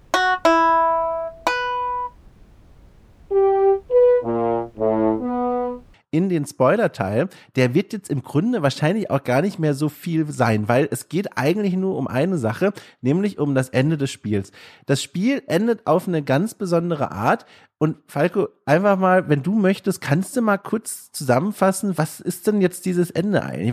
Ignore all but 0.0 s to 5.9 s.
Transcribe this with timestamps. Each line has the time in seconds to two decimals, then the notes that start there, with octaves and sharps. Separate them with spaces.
0.14 F#4
0.45 E4
1.47 B4
3.32 G4
3.91 B4
4.23 A#2
4.77 A2
5.20 B3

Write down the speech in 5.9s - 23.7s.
in den Spoiler-Teil, der wird jetzt im Grunde wahrscheinlich auch gar nicht mehr so viel sein, weil es geht eigentlich nur um eine Sache, nämlich um das Ende des Spiels. Das Spiel endet auf eine ganz besondere Art Und Falco, einfach mal, wenn du möchtest, kannst du mal kurz zusammenfassen, was ist denn jetzt dieses Ende eigentlich?